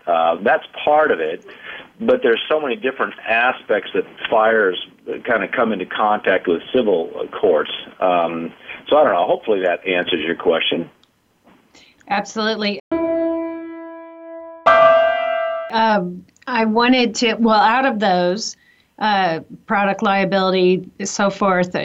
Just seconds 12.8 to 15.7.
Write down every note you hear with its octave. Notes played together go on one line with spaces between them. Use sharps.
E4
E5 F5 D6 E6 G6